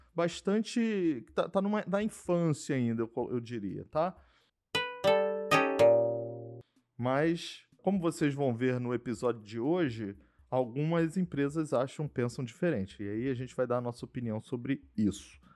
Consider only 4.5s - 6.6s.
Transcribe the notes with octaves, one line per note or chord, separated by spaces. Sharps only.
B4
G3 A4
C#4 D#4 G4 A4 D#5
A#2